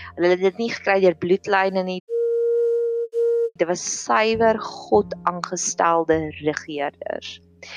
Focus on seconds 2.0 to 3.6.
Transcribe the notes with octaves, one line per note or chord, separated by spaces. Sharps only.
A#4
A#4